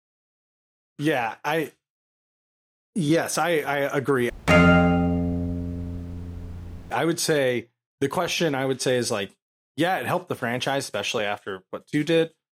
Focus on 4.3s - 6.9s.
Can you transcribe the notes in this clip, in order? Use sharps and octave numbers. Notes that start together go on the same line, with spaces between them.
F2 D#5 F5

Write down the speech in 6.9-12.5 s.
I would say the question I would say is like, yeah, it helped the franchise, especially after what two did,